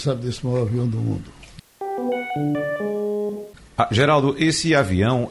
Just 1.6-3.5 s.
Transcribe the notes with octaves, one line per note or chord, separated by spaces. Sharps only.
G4
B3
F#5
D3
D5
G#3